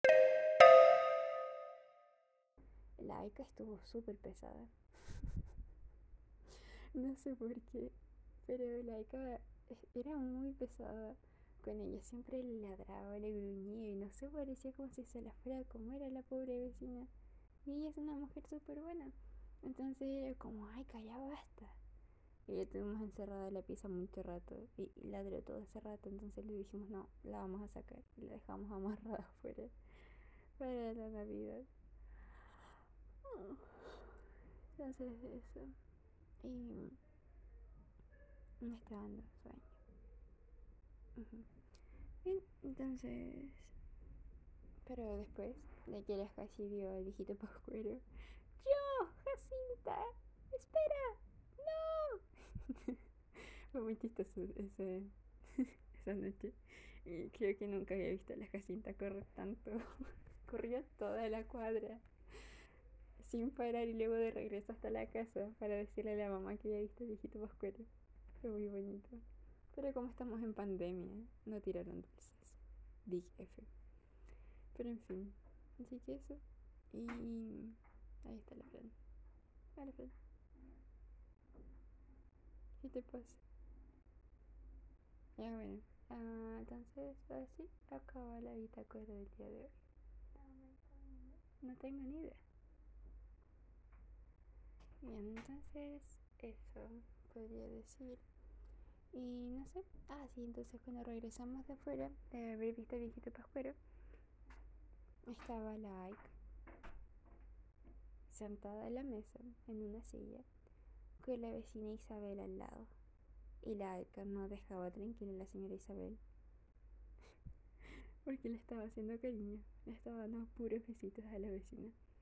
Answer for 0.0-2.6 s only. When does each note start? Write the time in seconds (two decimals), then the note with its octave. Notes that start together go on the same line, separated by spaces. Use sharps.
0.04 C5 D#5
0.60 C5 D5 E5 F5 D#6